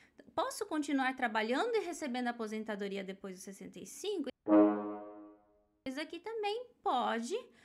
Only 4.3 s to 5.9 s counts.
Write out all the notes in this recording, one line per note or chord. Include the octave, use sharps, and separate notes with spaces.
G#2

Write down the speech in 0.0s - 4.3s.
posso continuar trabalhando e recebendo aposentadoria depois dos 65?